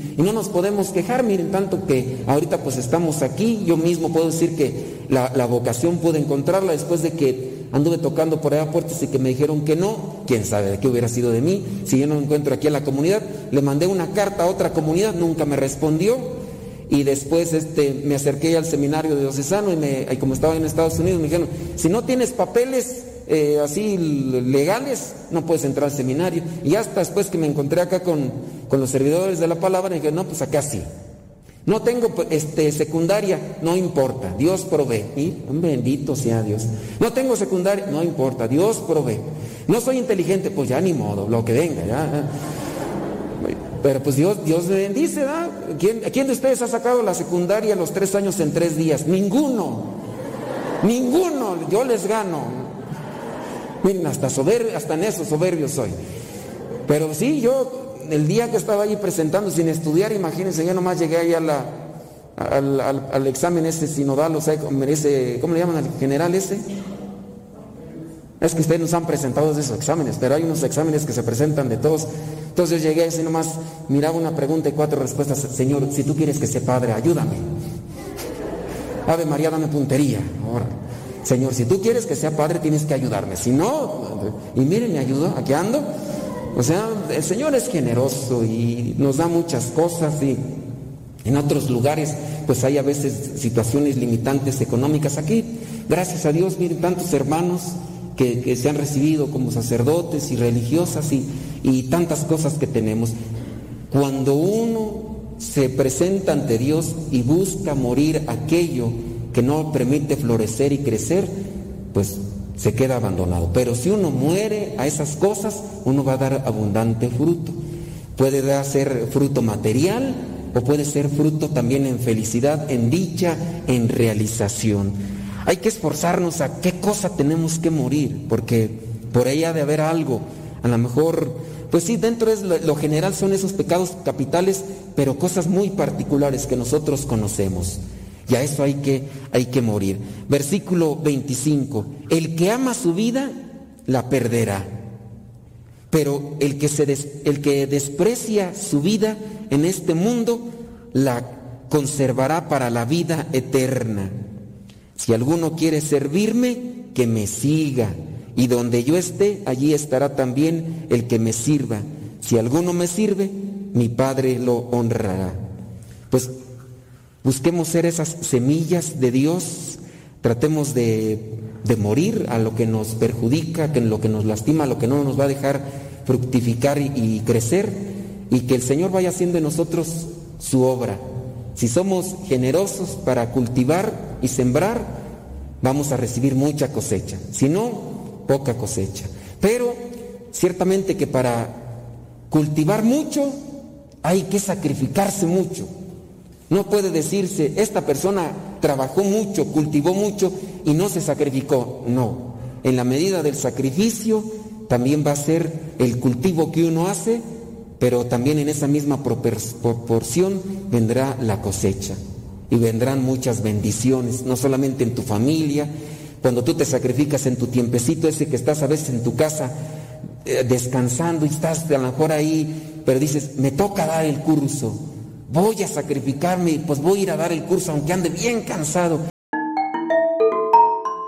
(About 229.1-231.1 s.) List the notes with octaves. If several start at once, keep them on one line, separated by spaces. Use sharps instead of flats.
D#4
G5
E4
E5
A4
F#4
A#5
C6